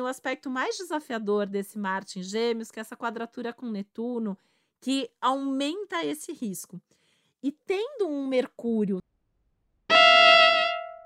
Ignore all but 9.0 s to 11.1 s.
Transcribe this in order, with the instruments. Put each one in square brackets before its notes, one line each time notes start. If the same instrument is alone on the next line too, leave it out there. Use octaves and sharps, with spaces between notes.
[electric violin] E5 F5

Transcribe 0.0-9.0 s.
o aspecto mais desafiador desse Marte em Gêmeos, que é essa quadratura com Netuno, que aumenta esse risco. E tendo um Mercúrio